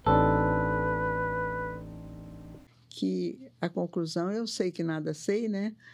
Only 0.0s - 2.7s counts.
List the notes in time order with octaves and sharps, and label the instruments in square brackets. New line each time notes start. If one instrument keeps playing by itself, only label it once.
[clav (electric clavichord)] A1 [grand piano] C4 D4 D#4 [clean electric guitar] A4 [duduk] B4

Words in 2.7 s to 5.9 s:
que a conclusão, eu sei que nada sei, né?